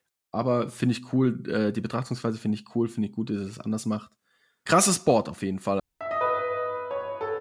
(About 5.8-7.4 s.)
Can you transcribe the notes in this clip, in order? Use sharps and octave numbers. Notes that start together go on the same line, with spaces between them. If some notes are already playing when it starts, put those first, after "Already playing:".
E5
D#5
B4
C#5
A4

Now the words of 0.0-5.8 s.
aber finde ich cool, äh, die Betrachtungsweise finde ich cool, finde ich gut, dass es anders macht. Krasses Board auf jeden Fall.